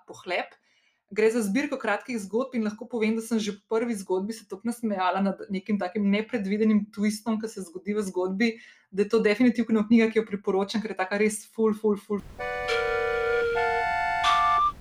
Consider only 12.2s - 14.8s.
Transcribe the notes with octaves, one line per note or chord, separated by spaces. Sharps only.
B4 D5 F#5
A#4
F5 F#5 A5
D6